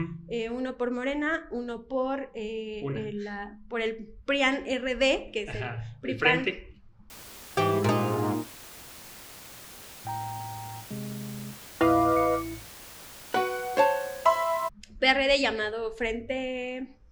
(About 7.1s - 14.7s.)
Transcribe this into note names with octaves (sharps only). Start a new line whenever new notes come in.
G#2 E3 G4
A#2 D#4
A2 G5 A#5
C3 G#3
A#1 E2 A#2 E4 B4 D#5 F5 D6
A1 A2 C#7
F#4 B4 F#5
C5 C#5 A5
E5 B5 C6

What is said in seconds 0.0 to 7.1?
eh, uno por Morena, uno por, eh, la, por el PRIAN RD, que es el, Frente.